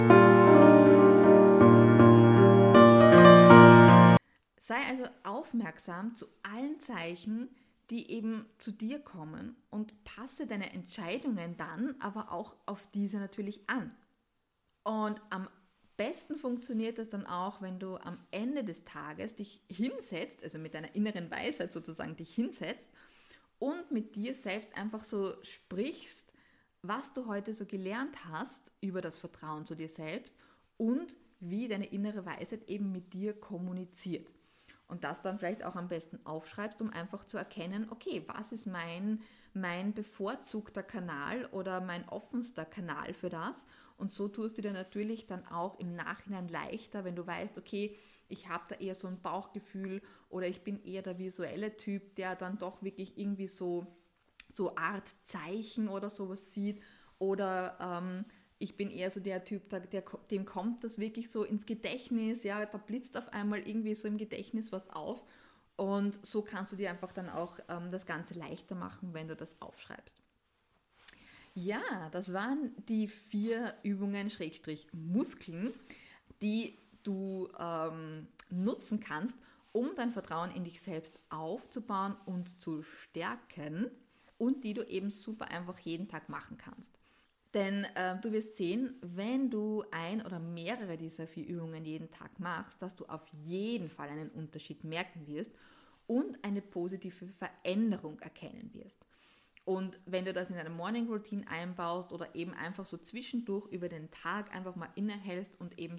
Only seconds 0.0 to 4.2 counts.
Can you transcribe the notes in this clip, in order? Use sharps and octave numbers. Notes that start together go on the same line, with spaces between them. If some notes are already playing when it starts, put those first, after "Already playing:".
Already playing: A#2 A4
G3 F4
G3 D#4
D4
D#4
G3
G4
G3 D#4
A#2
A#2
G3
A#2 D5
D#5
F3
D#5
D5
A#2 A#4
F3